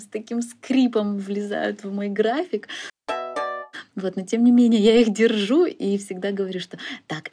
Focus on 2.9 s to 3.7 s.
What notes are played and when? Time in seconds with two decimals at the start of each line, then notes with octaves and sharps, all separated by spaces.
3.08 B2 E5
3.36 B2 D5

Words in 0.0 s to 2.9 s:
таким скрипом влезают в мой график,